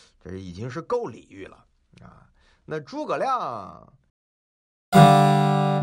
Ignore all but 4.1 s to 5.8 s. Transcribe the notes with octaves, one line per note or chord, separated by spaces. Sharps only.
D3 G3 F5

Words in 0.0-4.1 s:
这已经是够礼遇了啊。那诸葛亮。